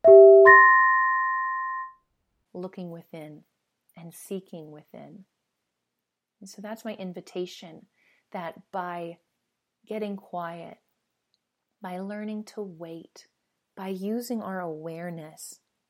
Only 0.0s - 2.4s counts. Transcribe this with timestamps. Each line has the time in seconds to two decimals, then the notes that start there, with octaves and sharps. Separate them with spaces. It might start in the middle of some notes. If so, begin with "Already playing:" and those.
0.04 G4 E5
0.45 C6 A6 A#6